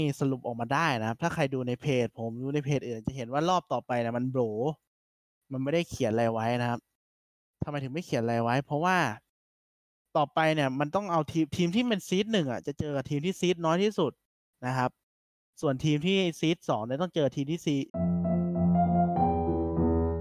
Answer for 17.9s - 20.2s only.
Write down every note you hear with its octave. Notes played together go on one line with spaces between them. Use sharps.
F2 E5
F3 E5
F2 E5
F5
F3
F5
E2 G5
E3
E2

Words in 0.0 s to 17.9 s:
สรุปออกมาได้นะครับ ถ้าใครดูในเพจ ผมดูในเพจอื่นจะเห็นว่ารอบต่อไปเนี่ยมันโบรมันไม่ได้เขียนอะไรไว้นะครับทำไมถึงไม่เขียนอะไรไว้ เพราะว่า ต่อไปเนี่ยมันต้องเอาทีมทีมที่เป็น seed หนึ่งอะจะเจอกับทีมที่ seed น้อยที่สุด นะครับ ส่วนทีมที่ seed สองเนี่ยต้องเจอทีมที่ซี